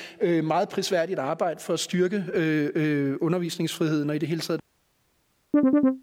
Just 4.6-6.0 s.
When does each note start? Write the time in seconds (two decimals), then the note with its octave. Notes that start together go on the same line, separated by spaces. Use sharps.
5.54 D4
5.63 C4
5.73 D4
5.83 C4